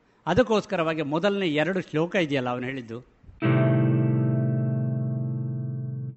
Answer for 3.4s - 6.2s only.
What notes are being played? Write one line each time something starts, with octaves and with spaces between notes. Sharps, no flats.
A2 C3 D#3 G3 A3 E4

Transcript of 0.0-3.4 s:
ಅದಕ್ಕೋಸ್ಕರವಾಗಿ ಮೊದಲನೇ ಎರಡು ಶ್ಲೋಕ ಇದೆಯಲ್ಲ ಅವನು ಹೇಳಿದ್ದು.